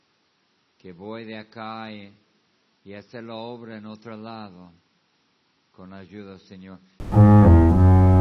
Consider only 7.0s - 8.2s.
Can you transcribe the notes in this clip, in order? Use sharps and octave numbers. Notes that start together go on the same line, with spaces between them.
G#2
E2
F#2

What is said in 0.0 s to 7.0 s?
que voy de acá y, hacer la obra en otro lado con la ayuda del Señor.